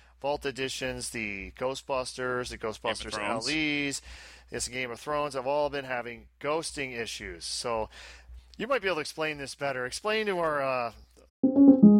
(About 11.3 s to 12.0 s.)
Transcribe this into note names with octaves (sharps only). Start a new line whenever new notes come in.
C4
C#4
C4
G#3